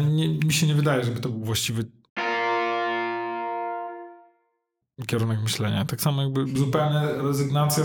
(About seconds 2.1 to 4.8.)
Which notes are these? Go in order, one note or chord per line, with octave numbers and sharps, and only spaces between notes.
F4 A#4